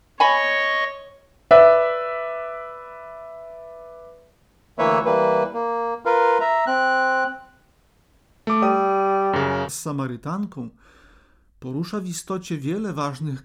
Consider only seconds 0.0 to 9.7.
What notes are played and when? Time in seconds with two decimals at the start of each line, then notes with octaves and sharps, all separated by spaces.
0.20 C#5 D#5 G#5 B5 C#6
1.51 B4 D5 E5
4.79 D2 E3 A#3 B4 C#5 E5
5.05 E3 G3 A#3 B4
5.54 A#3
6.05 F4 A#4 B4 F5
6.41 E5 A#5
6.67 C4 F#6
8.47 A3 D6
8.63 G3 D#6
9.33 F#2 C#3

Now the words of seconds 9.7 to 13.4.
z Samarytanką porusza w istocie wiele ważnych